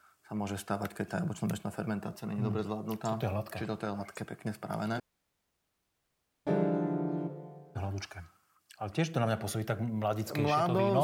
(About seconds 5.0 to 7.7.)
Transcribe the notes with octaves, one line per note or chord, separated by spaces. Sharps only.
D3 E3 F3 G3 G#3 D4